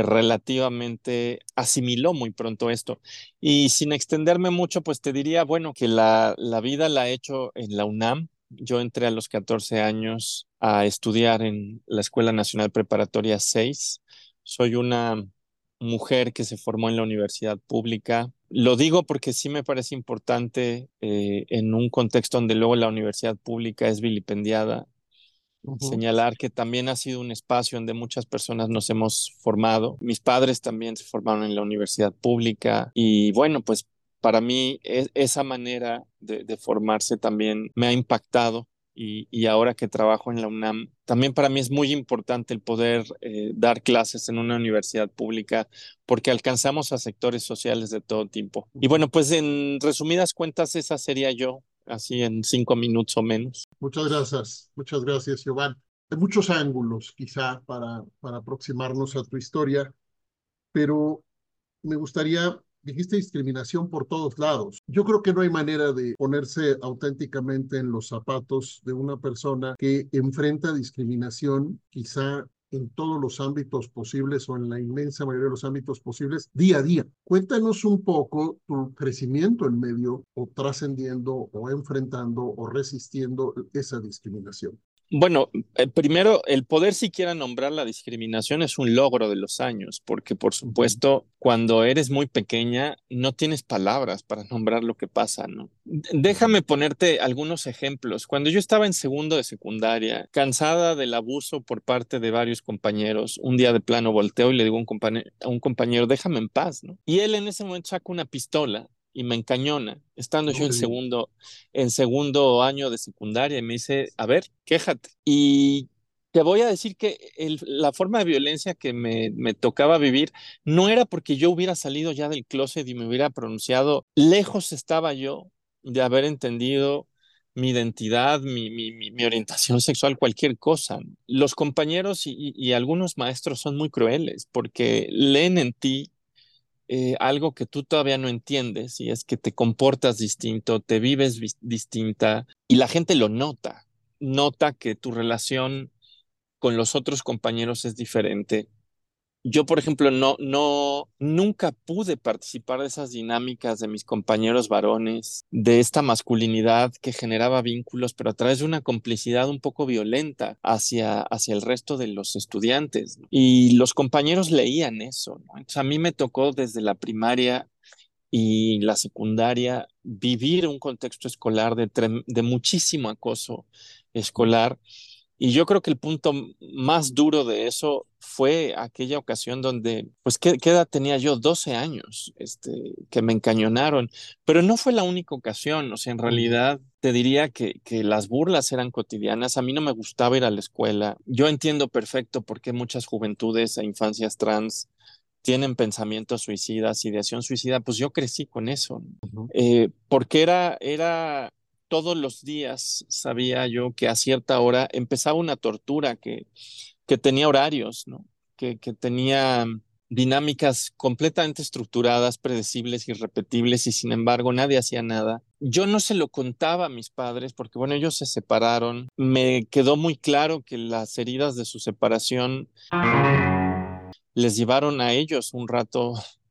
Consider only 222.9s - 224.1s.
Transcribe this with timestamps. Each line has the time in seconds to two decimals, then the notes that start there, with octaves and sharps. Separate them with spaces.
222.93 F3
223.03 A#2
223.13 C#3
223.24 C#3
223.34 F#2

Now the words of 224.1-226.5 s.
les llevaron a ellos un rato